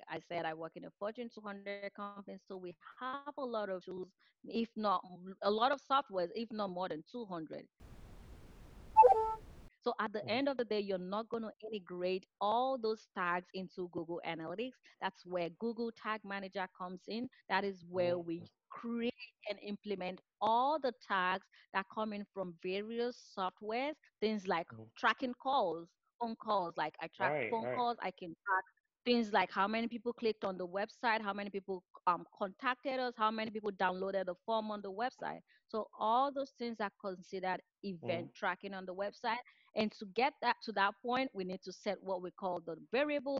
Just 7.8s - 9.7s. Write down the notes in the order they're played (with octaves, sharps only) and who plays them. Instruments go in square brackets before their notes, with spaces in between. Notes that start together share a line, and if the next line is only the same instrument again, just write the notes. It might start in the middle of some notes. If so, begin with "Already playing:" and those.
[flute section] A5
B4
G5
A4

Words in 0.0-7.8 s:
I said, I work in a Fortune 200 company, so we have a lot of tools, if not a lot of softwares, if not more than 200.